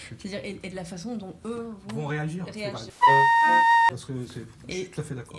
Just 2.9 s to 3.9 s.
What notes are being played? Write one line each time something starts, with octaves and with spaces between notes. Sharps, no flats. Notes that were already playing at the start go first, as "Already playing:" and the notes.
B5
C#3 A#5
F3 A#3 D#4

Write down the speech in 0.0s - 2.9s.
c'est-à-dire et, de la façon dont eux vont, réagir. réagir.